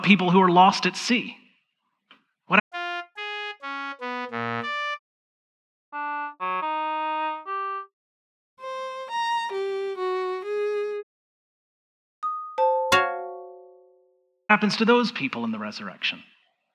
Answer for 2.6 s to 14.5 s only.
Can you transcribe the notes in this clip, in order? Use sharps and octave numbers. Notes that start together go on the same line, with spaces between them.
F4
G#4
C#4
B3
A#2
D5
D4
F#3
D#4
G4
C5
A#5
G4
F#4
G#4
D#6
C5 A5
F#4 C#5 F5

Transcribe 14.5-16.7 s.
happens to those people in the resurrection?